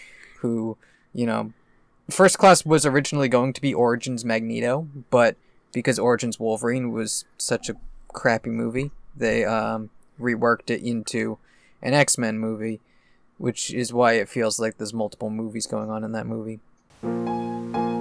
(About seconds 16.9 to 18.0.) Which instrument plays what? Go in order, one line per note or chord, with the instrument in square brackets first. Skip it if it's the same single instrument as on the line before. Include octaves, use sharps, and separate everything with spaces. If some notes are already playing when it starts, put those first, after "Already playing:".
[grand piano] A#2 F3 A#3
G#5
A#2 F3 A#3 G#5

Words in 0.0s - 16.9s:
who you know first class was originally going to be origins magneto but because origins wolverine was such a crappy movie they um, reworked it into an x-men movie which is why it feels like there's multiple movies going on in that movie.